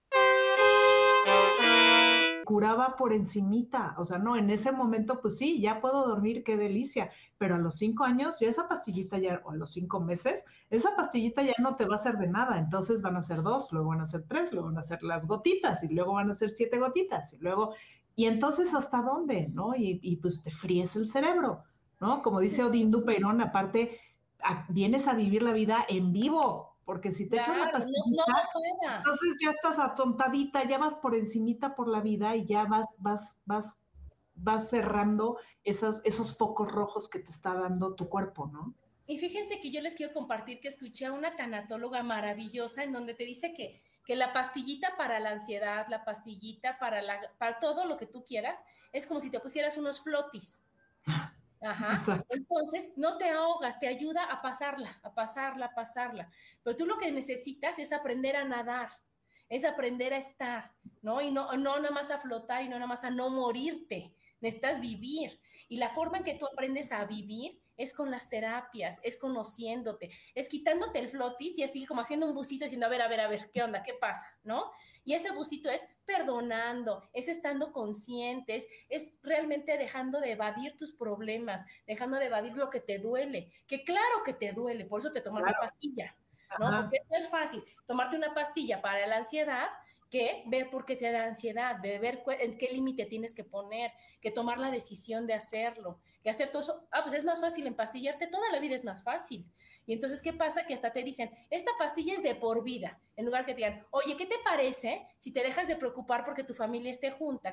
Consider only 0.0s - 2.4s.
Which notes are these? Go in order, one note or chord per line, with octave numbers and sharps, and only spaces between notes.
G4 C5
G#4 C5
G3 G#4 C5
A#3 E4 B4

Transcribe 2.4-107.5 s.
curaba por encimita, o sea, no, en ese momento, pues sí, ya puedo dormir, qué delicia, pero a los cinco años, ya esa pastillita ya, o a los cinco meses, esa pastillita ya no te va a hacer de nada, entonces van a ser dos, luego van a ser tres, luego van a ser las gotitas, y luego van a ser siete gotitas, y luego, y entonces, ¿hasta dónde? ¿No? Y, pues te fríes el cerebro, ¿no? Como dice Odín Duperón, aparte, vienes a vivir la vida en vivo, porque si te echas la pastillita, entonces ya estás atontadita, ya vas por encimita por la vida y ya vas, vas, vas, vas cerrando esas, esos focos rojos que te está dando tu cuerpo, ¿no? Y fíjense que yo les quiero compartir que escuché a una tanatóloga maravillosa en donde te dice que, que la pastillita para la ansiedad, la pastillita para, la, para todo lo que tú quieras, es como si te pusieras unos flotis. Ajá. Entonces, no te ahogas, te ayuda a pasarla, a pasarla, a pasarla. Pero tú lo que necesitas es aprender a nadar, es aprender a estar, ¿no? Y no, no nada más a flotar y no nada más a no morirte. Necesitas vivir. Y la forma en que tú aprendes a vivir es con las terapias, es conociéndote, es quitándote el flotis y así como haciendo un busito diciendo, a ver, a ver, a ver, ¿qué onda? ¿Qué pasa? ¿No? Y ese busito es perdonando, es estando conscientes, es realmente dejando de evadir tus problemas, dejando de evadir lo que te duele, que claro que te duele, por eso te tomas la pastilla, ¿no? Porque no es fácil tomarte una pastilla para la ansiedad que ver por qué te da ansiedad, ver en qué límite tienes que poner, que tomar la decisión de hacerlo, que hacer todo eso, ah, pues es más fácil empastillarte, toda la vida es más fácil. Y entonces, ¿qué pasa? Que hasta te dicen, esta pastilla es de por vida, en lugar que te digan, oye, ¿qué te parece si te dejas de preocupar porque tu familia esté junta?